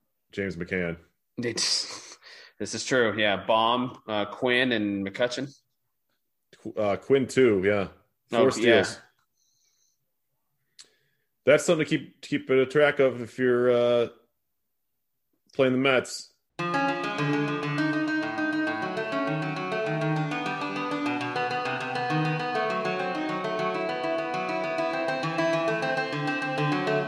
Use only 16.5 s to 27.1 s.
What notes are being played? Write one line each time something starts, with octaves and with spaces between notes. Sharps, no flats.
F3
C#4
F3
G#3
D3
G#3
F3
D3
D#4
D#4
D#4
A2
D#4
D#4
A2
F#3
A3
C#4
D#3
F#3
F#3
A3
D#3
D#3
D4
B3
G3
D4
B3
D4
B2
B2
B3
B3
C3
C3
B3
D#3
B3
B3
A3
F#3
F#3
C4
D#4
F#3
A3
F#3
E4
B3
E4
B3
F#3
E4
B3
E4
C4
C4
E3
E4
E3
A3
C4
C4
D3
C4
C4
D3
F#3
A3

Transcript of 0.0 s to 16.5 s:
James McCann. It's, this is true. Yeah, Bohm, uh, Quinn, and McCutchen. Uh, Quinn too, yeah. Four Oh, yeah. That's something to keep to keep a track of if you're uh, playing the Mets.